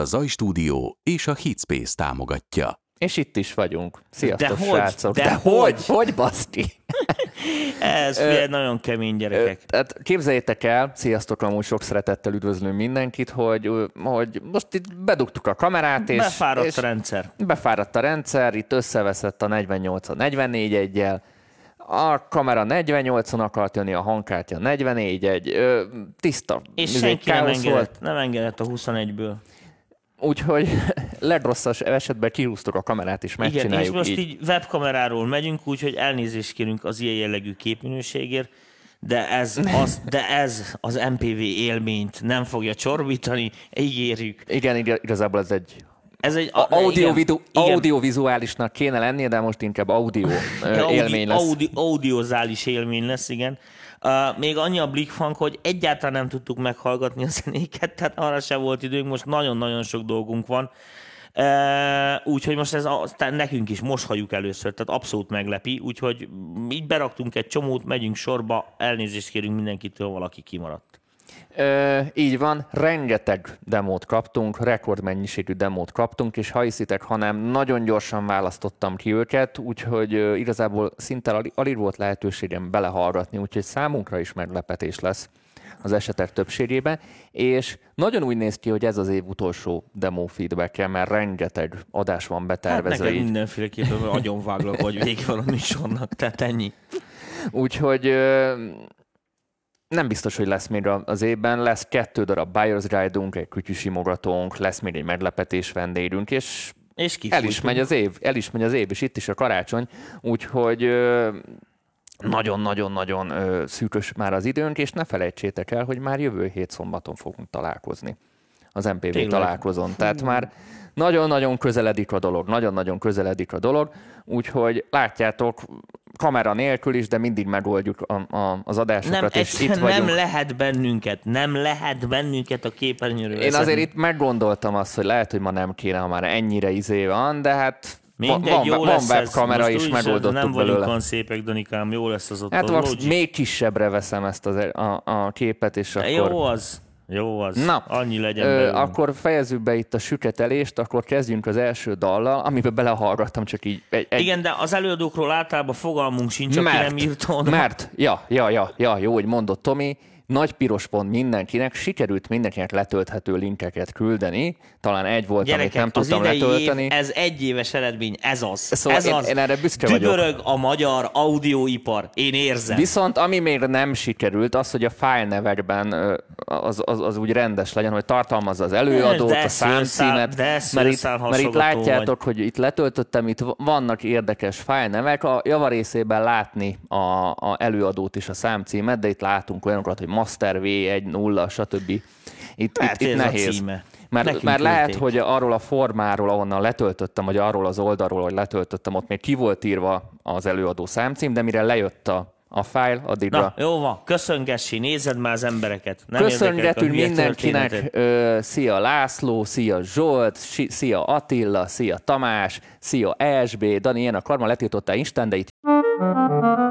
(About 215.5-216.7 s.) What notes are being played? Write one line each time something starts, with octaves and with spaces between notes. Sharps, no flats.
D4
A#4
F#3
C4
D3
A#3
B3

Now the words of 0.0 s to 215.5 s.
Zaj Stúdió és a Hitspace támogatja. És itt is vagyunk. Sziasztok, De hogy? srácok. De De hogy? hogy? Hogy, baszki? Ez figyelj, nagyon kemény gyerekek. Tehát képzeljétek el, sziasztok, amúgy sok szeretettel üdvözlünk mindenkit, hogy, ö, hogy most itt bedugtuk a kamerát, és, Befáradt és a rendszer. befáradt a rendszer, itt összeveszett a 48 a 44 egyel, a kamera 48-on akart jönni, a hangkártya 44 egy, ö, tiszta. És izé, senki nem engedett, nem engedett a 21-ből. Úgyhogy legrosszabb esetben kihúztuk a kamerát, és Igen, és megcsináljuk most így. így. webkameráról megyünk, úgyhogy elnézést kérünk az ilyen jellegű képminőségért, de ez az, de ez az MPV élményt nem fogja csorbítani, ígérjük. Igen, ig- igazából ez egy Ez egy a- audio, igen, audiovizuálisnak kéne lennie, de most inkább audio élmény lesz. Audi, audiozális élmény lesz, igen. Uh, még annyi a Blickfang, hogy egyáltalán nem tudtuk meghallgatni a zenéket, tehát arra sem volt időnk, most nagyon-nagyon sok dolgunk van. Uh, úgyhogy most ez a, tehát nekünk is most halljuk először, tehát abszolút meglepi, úgyhogy így beraktunk egy csomót, megyünk sorba, elnézést kérünk mindenkitől, valaki kimaradt. Ö, így van, rengeteg demót kaptunk, rekordmennyiségű demót kaptunk, és ha hiszitek, hanem nagyon gyorsan választottam ki őket, úgyhogy ö, igazából szinte alig, alig volt lehetőségem belehallgatni, úgyhogy számunkra is meglepetés lesz az esetek többségében, és nagyon úgy néz ki, hogy ez az év utolsó demo feedback mert rengeteg adás van Hát betervezve. neked így. mindenféleképpen agyonváglak, hogy vége van a műsornak, tehát ennyi. Úgyhogy nem biztos, hogy lesz még a- az évben. Lesz kettő darab Buyer's Guide-unk, egy kütyűsimogatónk, lesz még egy meglepetés vendégünk, és És el is megy az év, el is megy az év, és itt is a karácsony, úgyhogy nagyon-nagyon-nagyon szűkös már az időnk, és ne felejtsétek el, hogy már jövő hét szombaton fogunk találkozni az MPV Tényleg? találkozón. Tehát már nagyon-nagyon közeledik a dolog, nagyon-nagyon közeledik a dolog, úgyhogy látjátok, kamera nélkül is, de mindig megoldjuk a, a, az Nem, adásokat, és itt vagyunk. nem lehet bennünket, nem lehet bennünket a képernyőről Én azért itt meggondoltam azt, hogy lehet, hogy ma nem kéne, ha már ennyire izé van, de hát Mindegy, van, jó van lesz webkamera is, megoldottuk Nem vagyunk belőle. olyan szépek, Danikám, jó lesz az ott. Hát a még kisebbre veszem ezt az, a, a képet, és akkor... Jó az, jó az. Na, Annyi legyen Ö, belőle. akkor fejezzük be itt a süketelést, akkor kezdjünk az első dallal, amiben belehallgattam csak így egy, egy Igen, de az előadókról általában fogalmunk sincs, aki nem oda. Mert, ja, ja, ja, ja, jó, hogy mondott Tomi, nagy piros pont mindenkinek, sikerült mindenkinek letölthető linkeket küldeni, talán egy volt, amit Gyerekek, nem az tudtam letölteni. év, ez egy éves eredmény, ez az. Szóval ez én- az. én erre büszke vagyok. Dübörög a magyar audioipar, én érzem. Viszont ami még nem sikerült, az, hogy a file nevekben az, az, az úgy rendes legyen, hogy tartalmazza az előadót, De a számcímet, mert itt, mert itt látjátok, hogy itt letöltöttem, itt vannak érdekes file nevek, a javarészében látni a, a előadót és a számcímet, de itt látunk olyanokat, hogy Master V1, 0, stb. Itt, Mert itt, itt ez a nehéz. címe. Mert, Nekünk mert lehet, küldték. hogy arról a formáról, ahonnan letöltöttem, vagy arról az oldalról, hogy letöltöttem, ott még ki volt írva az előadó számcím, de mire lejött a, a file, addigra Na, jó van, köszöngessi, nézed már az embereket. Nem Köszöngetünk mindenkinek, ö, szia László, szia Zsolt, si- szia Attila, szia Tamás, szia ESB, Dani, ilyen a karma letiltottál Instán, de itt